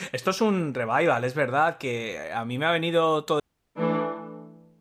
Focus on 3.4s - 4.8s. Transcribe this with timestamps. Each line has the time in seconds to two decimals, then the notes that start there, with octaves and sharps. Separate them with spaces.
3.77 E3 A3 D4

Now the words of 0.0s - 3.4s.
Esto es un revival, es verdad que a mí me ha venido todo.